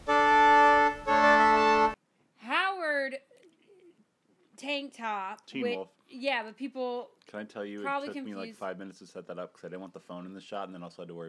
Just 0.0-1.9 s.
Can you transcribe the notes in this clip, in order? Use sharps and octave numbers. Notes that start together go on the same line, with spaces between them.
D4 A4 D5
A3 D4 A4 C#5
D5
E5
A5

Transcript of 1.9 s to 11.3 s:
Howard tank top. Teen with- Wolf. Yeah, but people. Can I tell you, Probably it took me like five minutes to set that up because I didn't want the phone in the shot, and then also had to worry